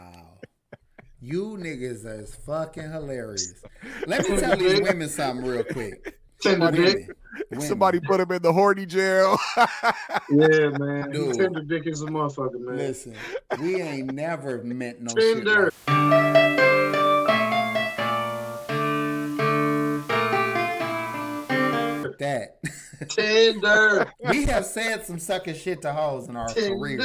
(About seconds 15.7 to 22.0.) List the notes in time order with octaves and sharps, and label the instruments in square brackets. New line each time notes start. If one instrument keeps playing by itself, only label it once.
[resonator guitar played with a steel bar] D3 G3
E5
E5
D3 G3 C5
D5
A#2 A3 E5
F5
E5
A#2 A3 D5
D3 A3
D3 A3
A#2 A3 A#4
G4
F4
A#2 A3 E4
D4
D3 G3 C4
A#3